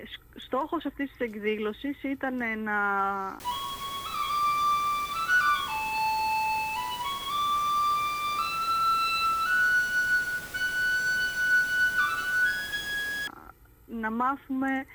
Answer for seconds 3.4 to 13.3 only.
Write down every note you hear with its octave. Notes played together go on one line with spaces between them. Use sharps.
B5
C#6
C#6
E6
D6
C#6
D6
D6
E6
F#6
D6
C#6
A5
B5
B5
C#6
C#6
D6
E6
F#6
F#6
D6
E6
F#6
G#6
G#6